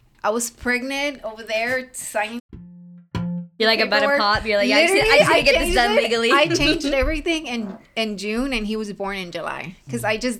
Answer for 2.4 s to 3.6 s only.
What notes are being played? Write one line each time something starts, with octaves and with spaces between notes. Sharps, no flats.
F3
F3